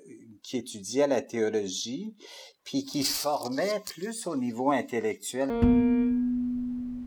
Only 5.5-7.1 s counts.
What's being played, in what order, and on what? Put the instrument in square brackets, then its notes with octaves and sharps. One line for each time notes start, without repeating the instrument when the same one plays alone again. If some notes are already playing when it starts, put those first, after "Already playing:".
Already playing: [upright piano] A#3
[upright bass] B3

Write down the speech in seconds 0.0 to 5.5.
qui étudiaient la théologie, puis qui formaient plus au niveau intellectuel.